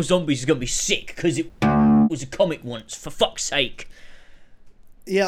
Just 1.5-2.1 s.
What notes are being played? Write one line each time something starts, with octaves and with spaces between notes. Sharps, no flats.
D2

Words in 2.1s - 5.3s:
was a comic once. For fuck's sake, Yeah,